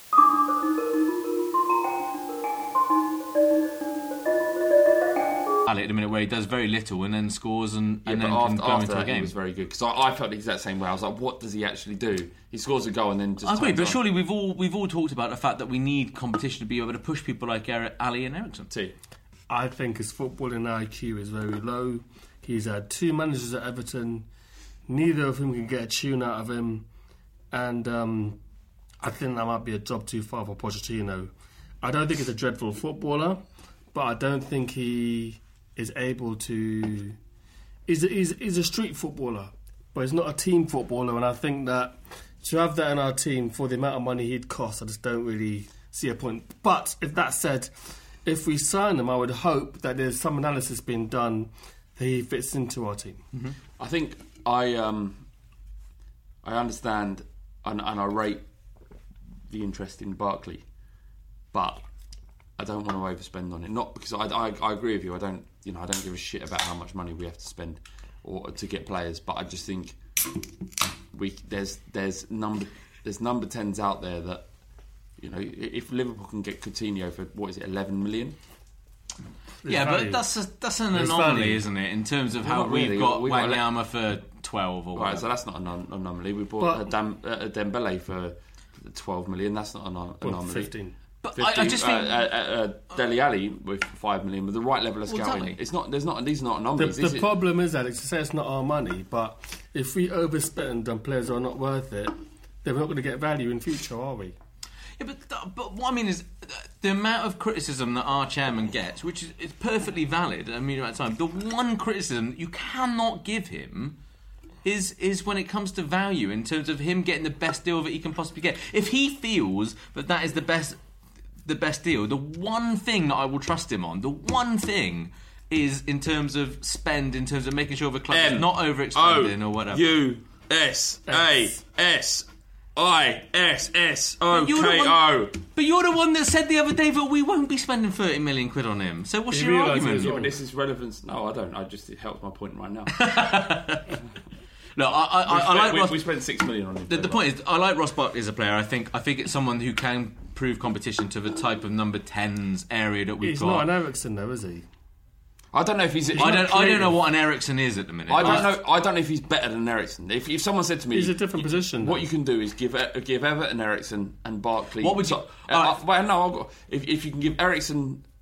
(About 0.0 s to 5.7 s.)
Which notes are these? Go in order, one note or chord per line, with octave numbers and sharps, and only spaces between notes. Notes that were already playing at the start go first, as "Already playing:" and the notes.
D#6
D4 D6
D4
C5
D#4
A#4
D#4
F4
A#4
F4
F4 C6
F4 A#5
C5 G5
D4
D4
A#4
D4 G#5
D4 G#5
C5 C6
D#4 G#5
D#4
C5
D#4 D5
D#4
C5
D4
D4
C5
F4 D#5
F4
C5 D#5
F4 D5
F4 D#5
C5 F5
D4 G5
D4
G#4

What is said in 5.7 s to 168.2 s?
Alli at the minute where he does very little and then scores and, Yeah, and but then after, can go after into that, a game. he was very good because I, I felt the exact same way. I was like, "What does he actually do?" He scores a goal and then just. I agree, but on. surely we've all we've all talked about the fact that we need competition to be able to push people like Eric, Alli and Eriksen. I think his footballing IQ is very low. He's had two managers at Everton. Neither of whom can get a tune out of him. And um, I think that might be a job too far for Pochettino. I don't think he's a dreadful footballer, but I don't think he is able to. He's he's, he's a street footballer, but he's not a team footballer. And I think that to have that in our team for the amount of money he'd cost, I just don't really see a point. But if that said, if we sign him, I would hope that there's some analysis being done that he fits into our team. I think I um, I understand and, and I rate the interest in Barkley, but I don't want to overspend on it. Not because I, I, I agree with you. I don't you know I don't give a shit about how much money we have to spend or to get players, but I just think we there's there's number there's number tens out there that you know if Liverpool can get Coutinho for what is it eleven million. yeah, value. but that's a, that's an There's anomaly, value. isn't it? In terms of how not we've got We've Wanyama for twelve or Right, whatever. so that's not an anomaly. We bought But- a, Dam- a Dembele for twelve million. That's not an anom- Well, anomaly. 15. But I- I just think- uh, uh, uh, Dele Alli with five million with the right level of Well, scouting. exactly. It's not. There's not. These are not The, anomalies. the This is- problem is, Alex, to say it's not our money, but if we overspend and players who are not worth it, then we're not going to get value in future, are we? Yeah, but, but what I mean is uh, the amount of criticism that our chairman gets, which is, is perfectly valid. I mean, at time, the one criticism that you cannot give him is is when it comes to value in terms of him getting the best deal that he can possibly get. If he feels that that is the best the best deal, the one thing that I will trust him on, the one thing. Is in terms of spend, in terms of making sure the club is M not overexpanding or whatever. U S A S I S S O But you're the K one- O. But you're the one that said the other day that we won't be spending 30 million quid on him. So what's He your realised argument? he Yeah, but this is relevance. No, I don't. I just it helps my point right now. Look, I, I, I, we, I spent, like we, Ross. we spent six million on him. the, the point is, I like Ross Barkley as a player. I think I think it's someone who can prove competition to the type of number 10s area that we've He's got. not an Eriksen, though, is he? I don't know if he's. he's I don't. I don't know what an Eriksen is at the minute. I don't know. I don't know if he's better than Eriksen. If, if someone said to me, He's a different position. What you can do is give E- give Everton Eriksen and Barkley. What would you- So, uh, uh, well, no, I've got, if if you can give Eriksen,